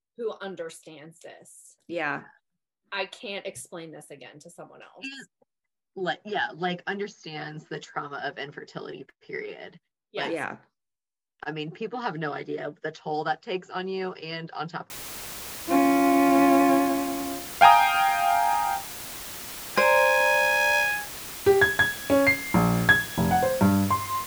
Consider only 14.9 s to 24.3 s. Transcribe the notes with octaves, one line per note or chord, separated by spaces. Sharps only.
C#4 F4
F5 G5 G#5 A#5 D#6
C5 D5 G#5 A#5
G4
G#6
G#6
C#4
C7
A#1
G#6
F1
F#5
C5
G2
C6